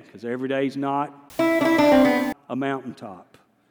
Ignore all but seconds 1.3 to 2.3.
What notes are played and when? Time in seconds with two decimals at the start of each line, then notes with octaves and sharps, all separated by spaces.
1.39 E4
1.61 D4
1.65 E4
1.78 D4
1.92 C4
2.05 B3